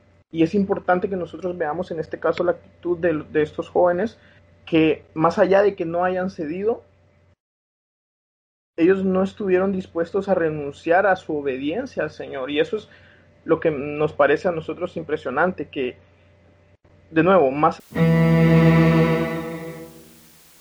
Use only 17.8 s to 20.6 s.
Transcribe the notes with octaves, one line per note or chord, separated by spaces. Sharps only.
D#2 E3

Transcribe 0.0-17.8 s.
Y es importante que nosotros veamos en este caso la actitud de, de estos jóvenes que más allá de que no hayan cedido, ellos no estuvieron dispuestos a renunciar a su obediencia al Señor. Y eso es lo que nos parece a nosotros impresionante, que de nuevo, más